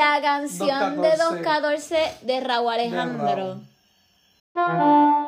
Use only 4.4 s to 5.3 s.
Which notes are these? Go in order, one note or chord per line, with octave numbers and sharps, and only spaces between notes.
F4
E3
D4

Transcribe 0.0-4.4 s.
la canción de 214 de Raúl Alejandro. Raúl.